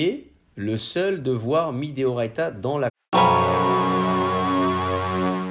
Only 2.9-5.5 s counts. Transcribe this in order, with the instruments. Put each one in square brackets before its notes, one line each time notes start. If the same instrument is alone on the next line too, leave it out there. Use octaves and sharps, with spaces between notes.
[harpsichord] B1 F3 C#4 [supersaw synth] F#2 [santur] G5 A#5 B5 [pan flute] C#6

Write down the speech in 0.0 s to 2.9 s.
est le seul devoir mideoraita dans la